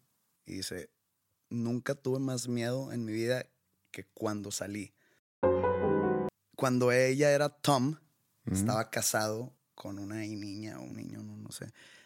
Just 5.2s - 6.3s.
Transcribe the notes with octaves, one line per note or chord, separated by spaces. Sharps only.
F#2 C5
B4
D#3 G#3 G4
F#4